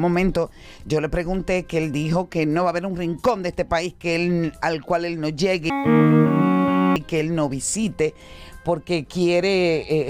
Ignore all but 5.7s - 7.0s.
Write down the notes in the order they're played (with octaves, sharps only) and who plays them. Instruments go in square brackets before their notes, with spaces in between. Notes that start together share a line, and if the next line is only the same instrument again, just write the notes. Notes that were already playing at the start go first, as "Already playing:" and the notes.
Already playing: [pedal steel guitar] C#4
[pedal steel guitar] D#3 [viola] A#3
[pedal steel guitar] F#3 [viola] C#4
[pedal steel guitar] F#3